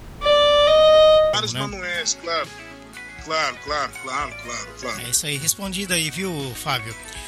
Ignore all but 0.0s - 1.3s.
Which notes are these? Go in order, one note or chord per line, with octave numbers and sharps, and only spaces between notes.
D5
D#5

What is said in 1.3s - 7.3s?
vários né? manuais, claro. Claro, claro, claro, claro, claro. É isso aí, respondido aí, viu, Fábio?